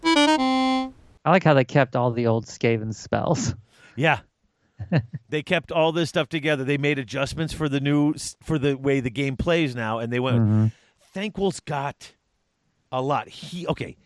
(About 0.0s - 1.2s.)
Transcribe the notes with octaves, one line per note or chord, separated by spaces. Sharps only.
E4
D4
D#4
C4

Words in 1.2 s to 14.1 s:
I like how they kept all the old Skaven spells. Yeah. they kept all this stuff together. They made adjustments for the new for the way the game plays now, and they went. Mhm. Thanquol's got a lot. He okay.